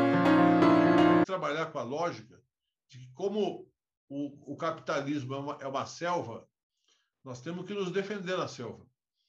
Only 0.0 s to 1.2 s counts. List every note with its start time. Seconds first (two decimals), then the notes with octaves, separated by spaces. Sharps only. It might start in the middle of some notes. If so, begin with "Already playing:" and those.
Already playing: A#2 C#4
0.13 F3
0.25 C#4 D#4
0.38 F3
0.62 A#2 D4 E4
0.85 F3
0.98 D#4 F4
1.09 F3